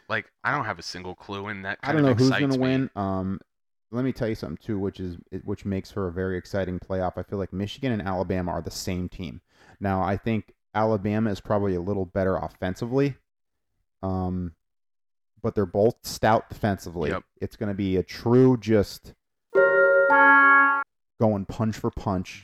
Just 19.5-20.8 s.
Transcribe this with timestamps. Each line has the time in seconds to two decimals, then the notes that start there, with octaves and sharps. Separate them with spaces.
19.55 G4 A#4 C#5
20.10 C#4 A5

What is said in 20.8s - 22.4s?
going punch for punch.